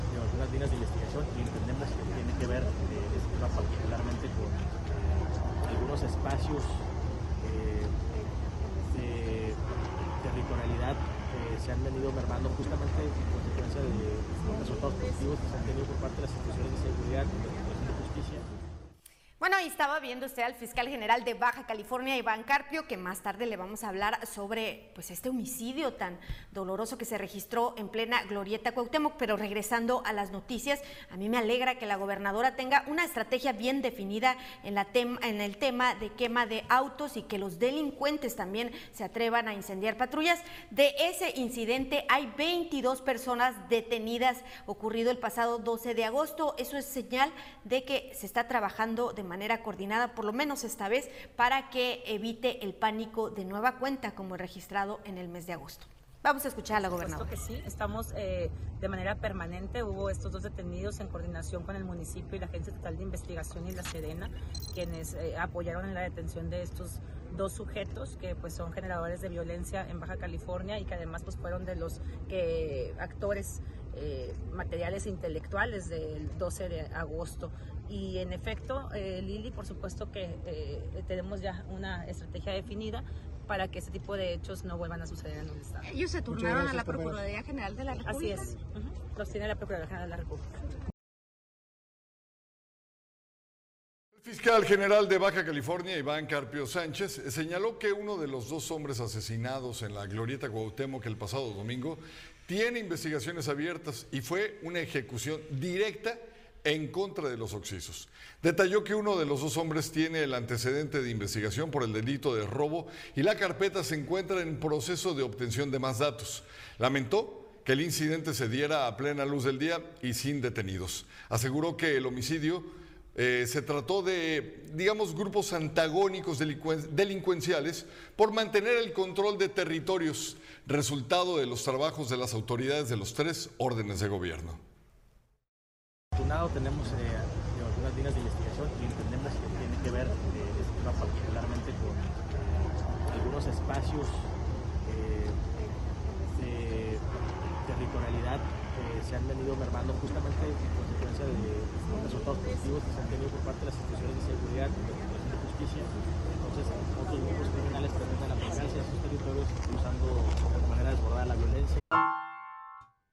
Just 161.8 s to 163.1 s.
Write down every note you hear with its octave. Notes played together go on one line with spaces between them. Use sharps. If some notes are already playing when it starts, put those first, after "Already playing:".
G5 A5 C6 C#6 E6 F6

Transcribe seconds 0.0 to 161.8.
algunas líneas de investigación y entendemos que tiene que ver eh, particularmente con eh, algunos espacios de territorialidad se han venido mermando justamente en consecuencia de los resultados positivos que se han tenido por parte de las instituciones de seguridad y de justicia. Bueno, ahí estaba viendo usted al fiscal general de Baja California, Iván Carpio, que más tarde le vamos a hablar sobre pues este homicidio tan doloroso que se registró en plena Glorieta Cuauhtémoc, pero regresando a las noticias, a mí me alegra que la gobernadora tenga una estrategia bien definida en, la en el tema de quema de autos y que los delincuentes también se atrevan a incendiar patrullas. De ese incidente hay 22 personas detenidas ocurrido el pasado 12 de agosto. Eso es señal de que se está trabajando de manera coordinada, por lo menos esta vez, para que evite el pánico de nueva cuenta como registrado en el mes de agosto. Vamos a escuchar a la gobernadora. que sí, estamos eh, de manera permanente. Hubo estos dos detenidos en coordinación con el municipio y la Agencia Estatal de Investigación y la Serena, quienes eh, apoyaron en la detención de estos dos sujetos que pues son generadores de violencia en Baja California y que además pues fueron de los que actores eh, materiales intelectuales del 12 de agosto. Y en efecto, eh, Lili, por supuesto que eh, tenemos ya una estrategia definida para que ese tipo de hechos no vuelvan a suceder en un Estado. ¿Ellos se turnaron a la Procuraduría General de la República? Así es, los tiene la Procuraduría General de la República. El fiscal general de Baja California, Iván Carpio Sánchez, señaló que uno de los dos hombres asesinados en la Glorieta Cuauhtémoc el pasado domingo tiene investigaciones abiertas y fue una ejecución directa en contra de los oxisos. Detalló que uno de los dos hombres tiene el antecedente de investigación por el delito de robo y la carpeta se encuentra en proceso de obtención de más datos. Lamentó que el incidente se diera a plena luz del día y sin detenidos. Aseguró que el homicidio eh, se trató de, digamos, grupos antagónicos delincuenciales por mantener el control de territorios, resultado de los trabajos de las autoridades de los tres órdenes de gobierno tenemos eh, algunas líneas de investigación y entendemos que tiene que ver eh, particularmente con eh, algunos espacios de territorialidad que se han venido mermando justamente en consecuencia de los resultados positivos que se han tenido por parte de las instituciones de seguridad y de justicia. Entonces, otros grupos criminales pretenden aplicarse a esos territorios usando de manera desbordada la violencia